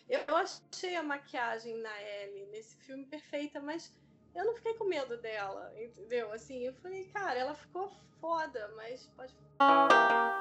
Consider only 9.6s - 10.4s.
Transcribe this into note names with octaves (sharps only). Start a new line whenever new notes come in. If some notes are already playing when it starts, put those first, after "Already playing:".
Already playing: C#4
E3
A#3 G4
A#3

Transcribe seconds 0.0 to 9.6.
Eu achei a maquiagem na Ellie nesse filme perfeita, mas eu não fiquei com medo dela, entendeu? Assim, eu falei, cara, ela ficou foda, mas pode.